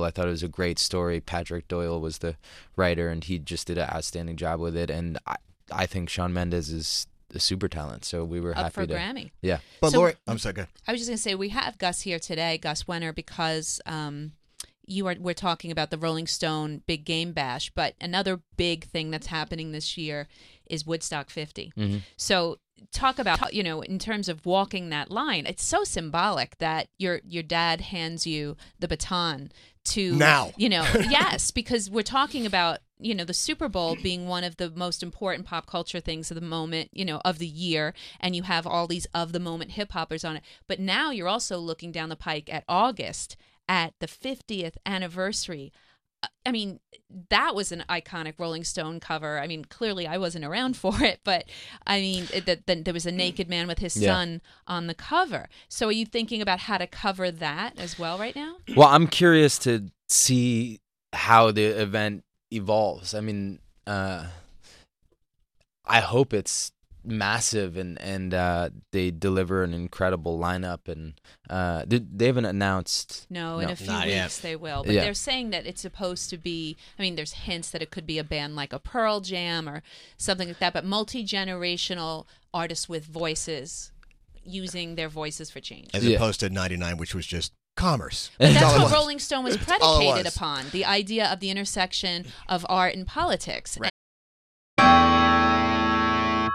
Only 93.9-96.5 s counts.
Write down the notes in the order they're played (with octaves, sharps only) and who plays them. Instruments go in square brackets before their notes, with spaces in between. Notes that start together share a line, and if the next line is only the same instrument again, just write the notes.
[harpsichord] E2 D4 [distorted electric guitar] A2 A3 [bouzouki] G5 [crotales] C#6 E6 G#6